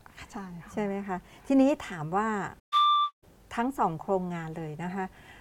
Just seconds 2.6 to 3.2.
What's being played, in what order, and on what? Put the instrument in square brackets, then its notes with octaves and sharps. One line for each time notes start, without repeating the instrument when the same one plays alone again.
[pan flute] D6